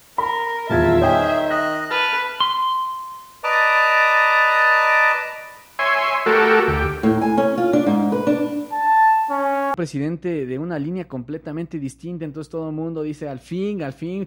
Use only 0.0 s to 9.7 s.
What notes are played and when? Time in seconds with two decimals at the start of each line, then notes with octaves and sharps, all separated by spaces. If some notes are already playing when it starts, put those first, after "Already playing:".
0.18 A#4 B5
0.70 D#1 E2 F4 A#4 E5 A5 G#6
1.01 D#3 G#4 C5 C#5 G5 G#5
1.50 D#5 F#6 A#6
1.90 B4 A5 F6
2.40 C6
3.44 B4 D5 D#5 A5 A#5 D6
5.79 C#5 E5 G#5 C6
6.26 A3 F#4 G4 A4 A#4
6.68 D2 G4
7.03 A2
7.21 G#5
7.37 C#4
7.58 F4
7.73 D4
7.86 G#2
8.12 B4
8.27 D4
8.73 A5
9.31 C#4